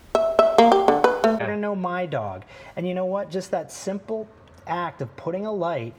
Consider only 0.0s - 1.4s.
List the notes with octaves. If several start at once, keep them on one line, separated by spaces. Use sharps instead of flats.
E5
E5
A#3
G4
D3
B4
A3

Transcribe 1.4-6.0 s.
they're going to know my dog. And you know what? Just that simple act of putting a light